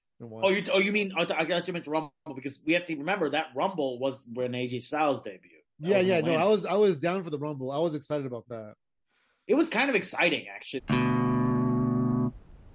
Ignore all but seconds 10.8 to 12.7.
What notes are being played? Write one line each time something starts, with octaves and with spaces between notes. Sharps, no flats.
D2 B2